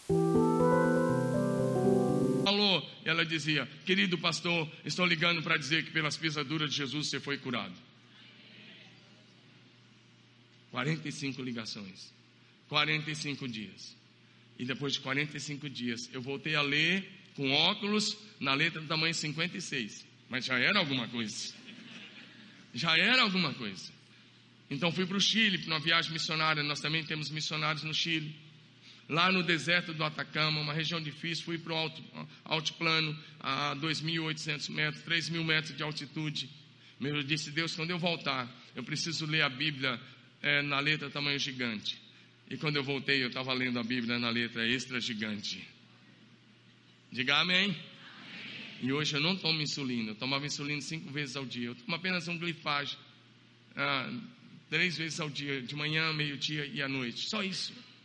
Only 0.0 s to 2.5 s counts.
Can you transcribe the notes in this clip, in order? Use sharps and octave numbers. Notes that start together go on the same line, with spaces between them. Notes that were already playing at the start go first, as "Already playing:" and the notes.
E3 G4
B3 A4
E3 B4
C5
B3 C5
C5
C3
G3 B3 D5
C3 C5
F#4
G3 B3 G4
F#4
D3 D4
C4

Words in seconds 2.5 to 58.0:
alô, e ela dizia, querido pastor, estou ligando para dizer que pelas pisaduras de Jesus você foi curado. 45 ligações, 45 dias. E depois de 45 dias, eu voltei a ler com óculos na letra do tamanho 56. Mas já era alguma coisa. Já era alguma coisa. Então fui para o Chile, para uma viagem missionária. Nós também temos missionários no Chile lá no deserto do Atacama, uma região difícil, fui para o alto, altiplano, a 2.800 metros, 3.000 metros de altitude. Eu disse, Deus, quando eu voltar, eu preciso ler a Bíblia é, na letra tamanho gigante. E quando eu voltei, eu estava lendo a Bíblia na letra extra gigante. Diga amém. amém. E hoje eu não tomo insulina, eu tomava insulina cinco vezes ao dia. Eu tomo apenas um glifage ah, três vezes ao dia, de manhã, meio-dia e à noite. Só isso